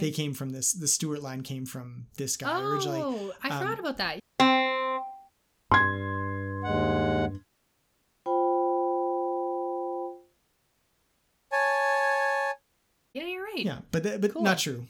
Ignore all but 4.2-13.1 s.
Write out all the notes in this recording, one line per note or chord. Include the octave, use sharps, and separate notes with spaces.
C4
G2 C6 G#6
D#2 G#3 F#5
F4 C5 G5 B5
C#5 G#5 A5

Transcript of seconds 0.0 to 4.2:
they came from this. The Stuart line came from this guy originally. Oh, I Um, forgot about that.